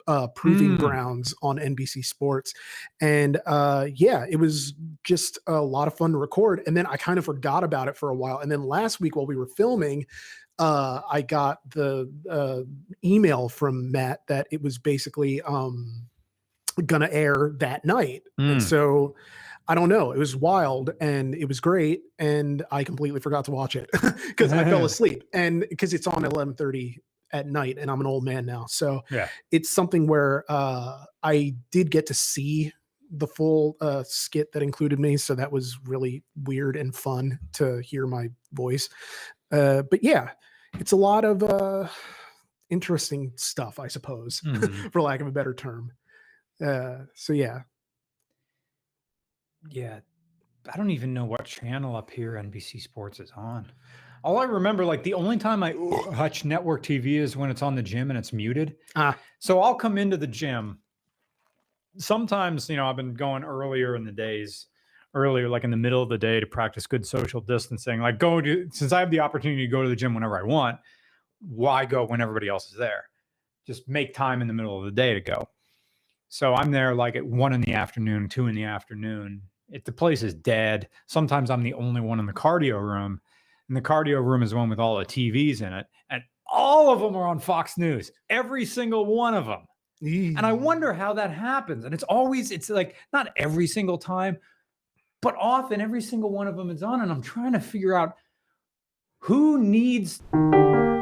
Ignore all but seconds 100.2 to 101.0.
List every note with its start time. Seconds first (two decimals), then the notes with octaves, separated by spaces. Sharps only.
100.33 D#3
100.53 D3 G4
100.73 A#3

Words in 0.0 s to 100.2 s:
uh, Proving Mm. Grounds on NBC Sports. And uh, yeah, it was just a lot of fun to record. And then I kind of forgot about it for a while. And then last week while we were filming, uh, I got the uh, email from Matt that it was basically um, gonna air that night. Mm. And so I don't know. It was wild and it was great. And I completely forgot to watch it because I fell asleep and because it's on 1130 at night and I'm an old man now. So Yeah. it's something where uh, I did get to see the full uh, skit that included me. So that was really weird and fun to hear my voice. Uh, but yeah, it's a lot of uh, interesting stuff, I suppose, Mhm. for lack of a better term. Uh, so yeah, Yeah. I don't even know what channel up here NBC Sports is on. All I remember, like the only time I touch network TV is when it's on the gym and it's muted. Ah. So I'll come into the gym. Sometimes, you know, I've been going earlier in the days, earlier, like in the middle of the day to practice good social distancing. Like go to, since I have the opportunity to go to the gym whenever I want, why go when everybody else is there? Just make time in the middle of the day to go. So I'm there like at one in the afternoon, two in the afternoon. If the place is dead, sometimes I'm the only one in the cardio room. And the cardio room is the one with all the TVs in it. And all of them are on Fox News, every single one of them. And I wonder how that happens. And it's always, it's like not every single time, but often every single one of them is on. And I'm trying to figure out who needs